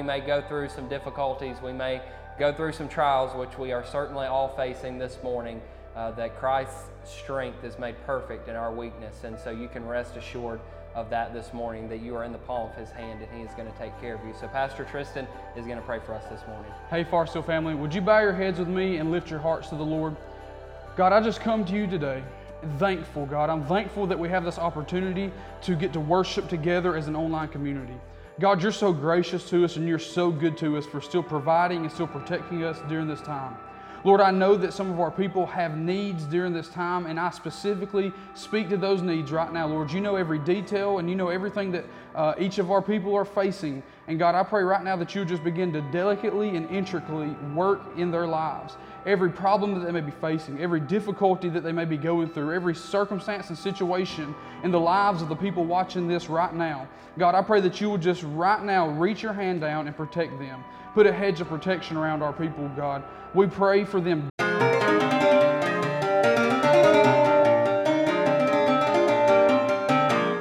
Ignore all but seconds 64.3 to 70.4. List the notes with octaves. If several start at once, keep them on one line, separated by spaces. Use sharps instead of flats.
F3 G#3 C5
C3 A#4
C5
F3 G#3
D#4
D3 C4
C4
G3 D4
C4
D3
F3 G#3
D3
G3
A#2 A#3
A#3
G3
C4
D3 D4
F4
G#3 D#4
D4
C3 D4
D#3 G3
A#2
G3
D3 D#4
F3 G#3 D4
D3 C4
C4
G#3
D4
D3 C4
D4
G#3
F4
A#2 D4
G3 A#3
A#2 C4
G3
D3 C4
F3 G#3 A#3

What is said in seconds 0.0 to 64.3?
may go through some difficulties, we may go through some trials, which we are certainly all facing this morning, uh, that Christ's strength is made perfect in our weakness. And so you can rest assured of that this morning, that you are in the palm of his hand and he is going to take care of you. So Pastor Tristan is going to pray for us this morning. Hey, Forest family, would you bow your heads with me and lift your hearts to the Lord? God, I just come to you today thankful, God. I'm thankful that we have this opportunity to get to worship together as an online community. God, you're so gracious to us and you're so good to us for still providing and still protecting us during this time. Lord, I know that some of our people have needs during this time, and I specifically speak to those needs right now. Lord, you know every detail and you know everything that uh, each of our people are facing. And God, I pray right now that you just begin to delicately and intricately work in their lives. Every problem that they may be facing, every difficulty that they may be going through, every circumstance and situation in the lives of the people watching this right now. God, I pray that you would just right now reach your hand down and protect them. Put a hedge of protection around our people, God. We pray for them